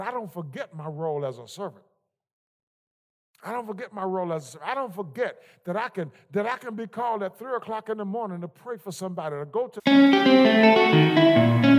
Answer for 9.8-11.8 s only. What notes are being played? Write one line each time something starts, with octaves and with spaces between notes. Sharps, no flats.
C#4
G4
C4
A3
A4
F#4
D#3
E4
A#2
C#4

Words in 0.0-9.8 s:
I don't forget my role as a servant. I don't forget my role as I don't forget that I can that I can be called at three o'clock in the morning to pray for somebody, to go to